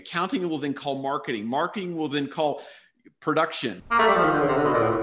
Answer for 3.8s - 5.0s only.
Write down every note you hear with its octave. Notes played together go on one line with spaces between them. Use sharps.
A#3
A3
G3
F3
D#3
D3
C#3
C3
D3
B2
A#2
A2